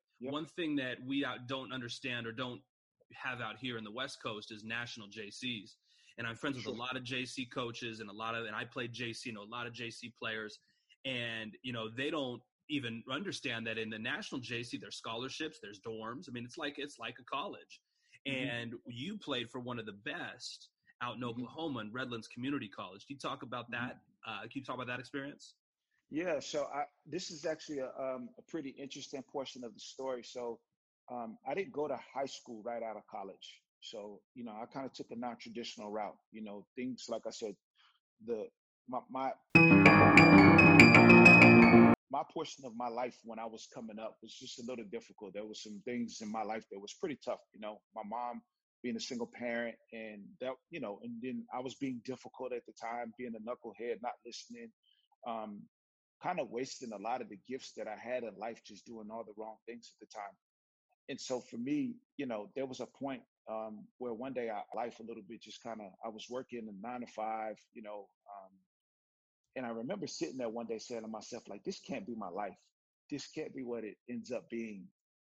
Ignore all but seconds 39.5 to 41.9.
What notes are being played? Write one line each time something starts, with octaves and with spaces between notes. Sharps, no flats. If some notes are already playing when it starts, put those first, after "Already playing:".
E3 D#7
G2
G#1 D7
G#1
E3 D7
G2
C#7
E3
D#7
E3
A#2 D7
A#1 D7
F3 D#7
F3 D#7
A#1 D7
A#2
C#7
A#2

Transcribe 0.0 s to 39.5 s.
Yep. One thing that we out, don't understand or don't have out here in the West Coast is national JCs. And I'm friends with a lot of JC coaches and a lot of, and I played JC, know a lot of JC players, and you know they don't even understand that in the national JC there's scholarships, there's dorms. I mean, it's like it's like a college. mm-hmm. and you played for one of the best out in mm-hmm. Oklahoma in Redlands Community College. Can you talk about mm-hmm. that? Uh, can you talk about that experience? Yeah, so I, this is actually a, um, a, pretty interesting portion of the story. So um, I didn't go to high school right out of college. So you know, I kind of took a non-traditional route. You know, things like I said, the my my